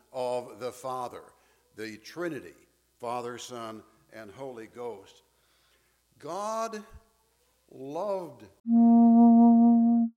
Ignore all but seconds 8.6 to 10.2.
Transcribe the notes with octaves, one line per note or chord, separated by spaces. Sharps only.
A#3